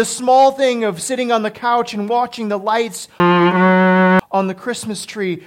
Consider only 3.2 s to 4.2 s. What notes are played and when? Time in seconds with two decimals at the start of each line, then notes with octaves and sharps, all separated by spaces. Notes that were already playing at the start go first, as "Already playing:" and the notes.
Already playing: F3
3.56 F#3